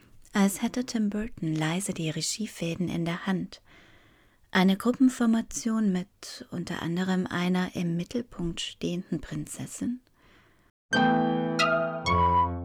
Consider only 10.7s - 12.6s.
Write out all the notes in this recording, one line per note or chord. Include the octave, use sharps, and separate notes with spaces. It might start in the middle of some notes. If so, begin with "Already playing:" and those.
E3 A3 B3 G5 G6
E5 D#6 F6
F2 B5 C#6